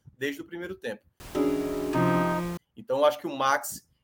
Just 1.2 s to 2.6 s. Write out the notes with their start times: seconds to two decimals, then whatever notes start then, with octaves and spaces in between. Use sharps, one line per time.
1.35 E3 G#3 C#4 D4 F#4 A#4
1.93 C3 F3 D#4